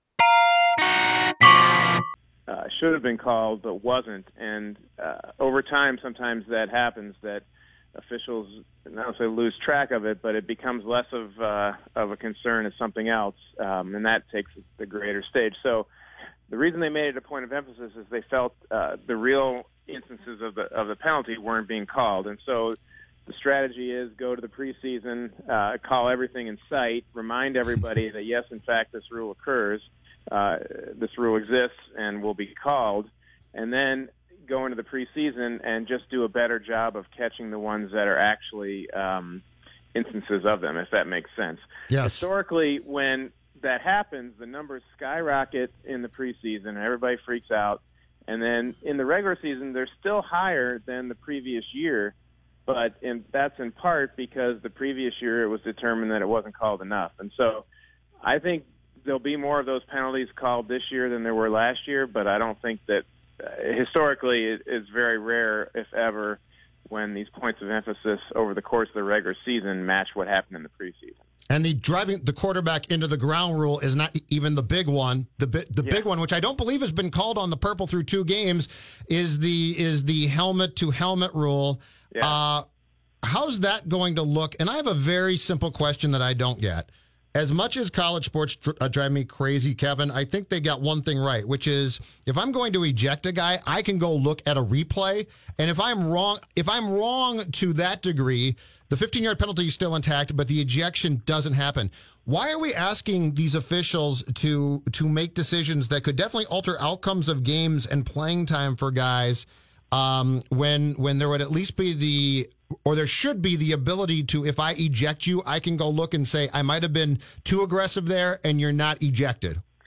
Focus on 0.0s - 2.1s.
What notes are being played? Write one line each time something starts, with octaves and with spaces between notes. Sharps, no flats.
F5 A#5
D#4 F#4
B2 F3 C#6 D6 B6